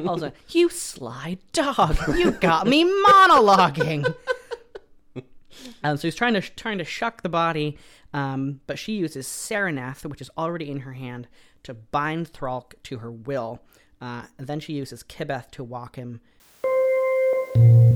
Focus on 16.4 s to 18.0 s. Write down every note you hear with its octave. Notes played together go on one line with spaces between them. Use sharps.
C5
A#2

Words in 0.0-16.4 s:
Also, you sly dog, you got me monologuing. Um, so he's trying to trying to shuck the body, um, but she uses Saraneth, which is already in her hand, to bind Thralk to her will. Uh, then she uses Kibeth to walk him